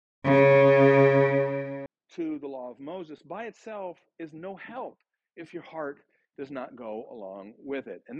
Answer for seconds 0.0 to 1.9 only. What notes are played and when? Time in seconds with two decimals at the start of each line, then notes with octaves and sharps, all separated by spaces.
0.25 C#3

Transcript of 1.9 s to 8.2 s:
to the law of Moses by itself is no help if your heart does not go along with it. And